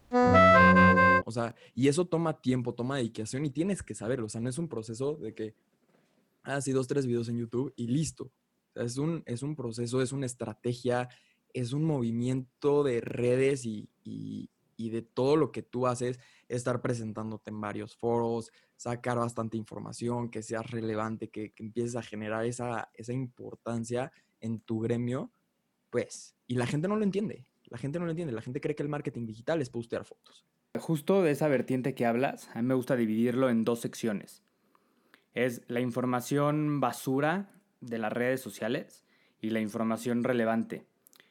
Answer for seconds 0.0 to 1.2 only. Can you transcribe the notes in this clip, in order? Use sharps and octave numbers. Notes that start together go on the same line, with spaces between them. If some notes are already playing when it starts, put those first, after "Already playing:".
B3
F#2
E5
F#2 C5
C5
C5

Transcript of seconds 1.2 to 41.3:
O sea, y eso toma tiempo, toma dedicación y tienes que saberlo, o sea, no es un proceso de que, ah, sí, dos, tres videos en YouTube y listo. Es un, es un proceso, es una estrategia, es un movimiento de redes y de todo lo que tú haces, estar presentándote en varios foros, sacar bastante información, que seas relevante, que, empieces a generar esa, esa importancia en tu gremio, pues, y la gente no lo entiende, la gente no lo entiende, la gente cree que el marketing digital es postear fotos. Justo de esa vertiente que hablas, a mí me gusta dividirlo en dos secciones. Es la información basura de las redes sociales y la información relevante.